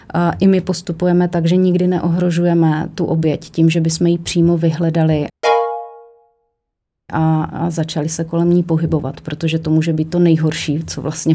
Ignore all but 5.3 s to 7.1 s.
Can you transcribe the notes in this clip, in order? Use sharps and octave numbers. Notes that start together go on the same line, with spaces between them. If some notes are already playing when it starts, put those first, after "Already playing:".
A#4 D#5 F5 G#5 B5 C#6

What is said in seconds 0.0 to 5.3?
I my postupujeme tak, že nikdy neohrožujeme tu oběť tím, že bychom ji přímo vyhledali